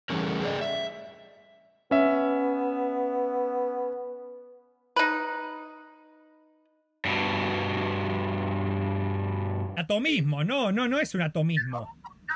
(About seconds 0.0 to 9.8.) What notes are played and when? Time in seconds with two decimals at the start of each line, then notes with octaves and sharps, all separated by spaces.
0.10 E3 G3 A3 C#4 G#4 A#4
0.41 G#4 A#4 C5 D5 D#5
0.61 E5
1.91 B3 C#4 E5
4.96 D#4 B4
7.05 G2 B2